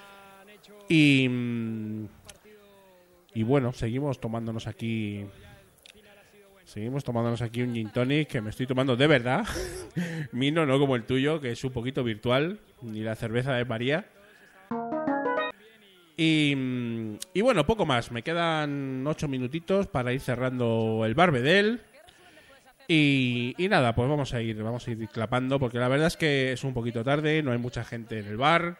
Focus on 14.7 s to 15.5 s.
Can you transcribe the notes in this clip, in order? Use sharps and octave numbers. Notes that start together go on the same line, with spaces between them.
A#3
D#4
C#4
B4
D#5